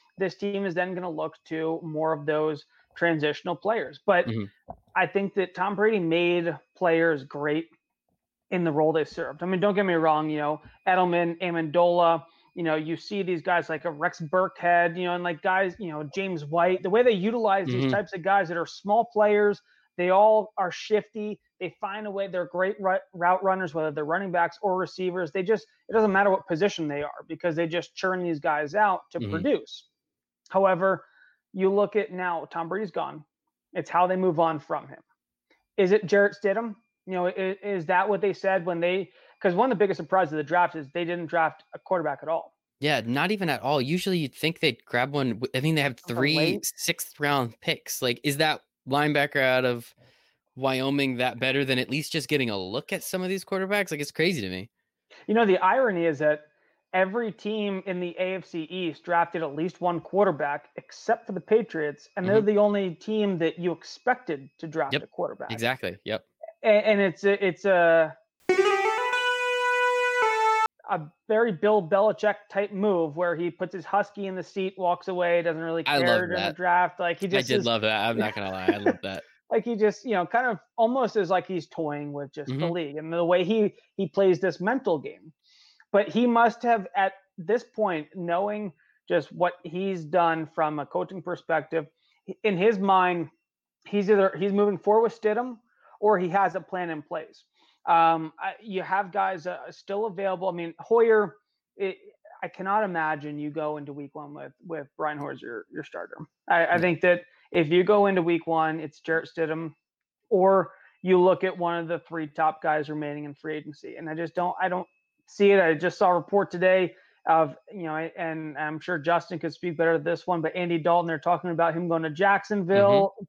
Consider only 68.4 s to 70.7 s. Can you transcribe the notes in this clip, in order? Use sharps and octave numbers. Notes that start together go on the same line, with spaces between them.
F#4
G4
G#4
G4
A4
B4
B4
A4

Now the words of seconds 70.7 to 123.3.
a very Bill Belichick type move where he puts his husky in the seat, walks away, doesn't really care during the draft. Like he just I did is, love that. I'm not gonna lie, I love that. like he just, you know, kind of almost as like he's toying with just mm-hmm. the league and the way he he plays this mental game. But he must have at this point, knowing just what he's done from a coaching perspective, in his mind, he's either he's moving forward with Stidham or he has a plan in place. Um, I, you have guys uh, still available. I mean, Hoyer. It, I cannot imagine you go into week one with with Brian Hoyer your, your starter. I, I, think that if you go into week one, it's Jarrett Stidham, or you look at one of the three top guys remaining in free agency. And I just don't I don't see it. I just saw a report today of you know, and I'm sure Justin could speak better to this one, but Andy Dalton, they're talking about him going to Jacksonville mm-hmm.